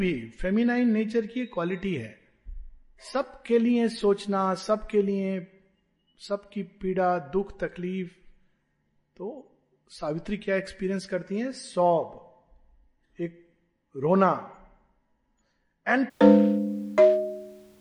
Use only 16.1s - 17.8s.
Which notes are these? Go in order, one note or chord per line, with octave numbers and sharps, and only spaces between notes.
G#3 D4 B4 C5
F#4 D#5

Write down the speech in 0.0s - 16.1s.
भी फेमिनाइन नेचर की क्वालिटी है। सबके लिए सोचना, सबके लिए सबकी पीड़ा, दुख, तकलीफ़ तो सावित्री क्या एक्सपीरियंस करती हैं? सौब रोना। And